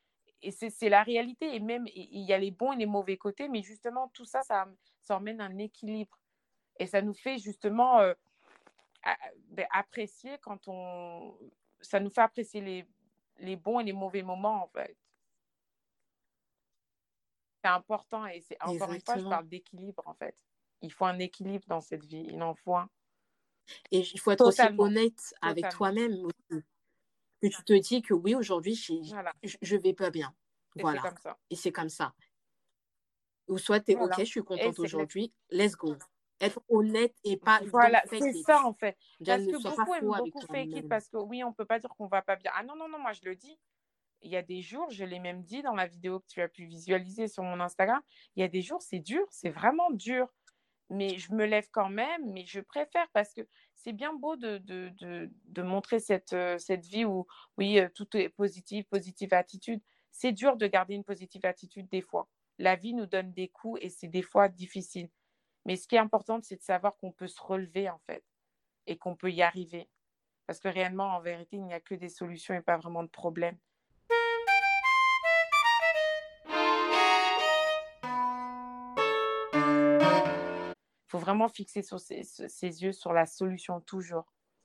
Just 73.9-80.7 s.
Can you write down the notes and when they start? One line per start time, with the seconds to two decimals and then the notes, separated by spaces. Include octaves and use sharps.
74.10 A#4
74.47 G5
74.62 G5
74.83 C6
75.23 E5
75.52 D6
75.64 A#5
75.81 E5
75.94 D#5
76.51 D#4 F4 A4
76.91 F#4 G#4 A#5
77.39 D#5
78.03 B3
78.97 A4 C#5
79.53 D3 D4
80.00 F3 D#4
80.25 F2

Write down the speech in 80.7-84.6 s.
Il faut vraiment fixer ses, yeux sur la solution toujours.